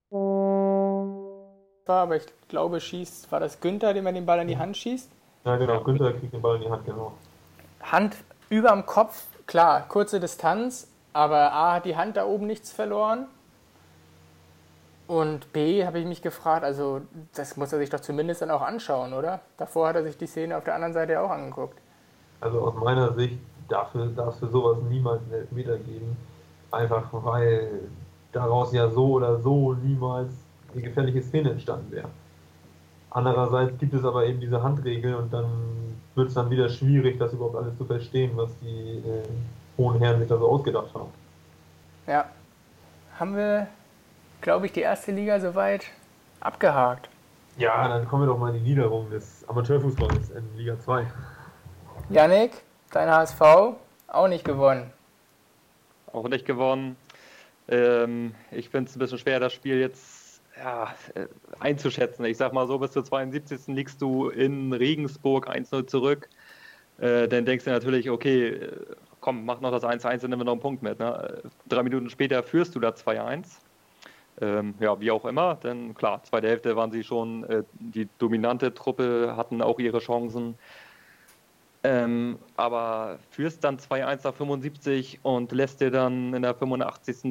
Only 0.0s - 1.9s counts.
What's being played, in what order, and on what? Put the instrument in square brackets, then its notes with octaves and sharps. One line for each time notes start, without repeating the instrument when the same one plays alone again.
[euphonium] G3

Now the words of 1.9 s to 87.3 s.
war, aber ich glaube, schießt, war das Günther, dem er den Ball in die Hand schießt? Ja, genau, Günther kriegt den Ball in die Hand, genau. Hand überm Kopf, klar, kurze Distanz, aber A hat die Hand da oben nichts verloren. Und B habe ich mich gefragt, also das muss er sich doch zumindest dann auch anschauen, oder? Davor hat er sich die Szene auf der anderen Seite auch angeguckt. Also aus meiner Sicht darf es für sowas niemals einen Elfmeter geben. Einfach weil daraus ja so oder so niemals eine gefährliche Szene entstanden wäre. Andererseits gibt es aber eben diese Handregel und dann wird es dann wieder schwierig, das überhaupt alles zu verstehen, was die äh, hohen Herren sich da so ausgedacht haben. Ja, haben wir, glaube ich, die erste Liga soweit abgehakt. Ja, dann kommen wir doch mal in die Niederung des Amateurfußballs in Liga 2. Yannick, dein HSV, auch nicht gewonnen. Auch nicht gewonnen. Ähm, ich finde es ein bisschen schwer, das Spiel jetzt ja, äh, einzuschätzen. Ich sag mal so, bis zur 72. liegst du in Regensburg 1-0 zurück. Äh, dann denkst du natürlich, okay, äh, komm, mach noch das 1-1, dann nehmen wir noch einen Punkt mit. Ne? Drei Minuten später führst du da 2-1. Ähm, ja, wie auch immer, denn klar, zweite Hälfte waren sie schon äh, die dominante Truppe, hatten auch ihre Chancen. Ähm, aber führst dann 2-1 nach 75 und lässt dir dann in der 85.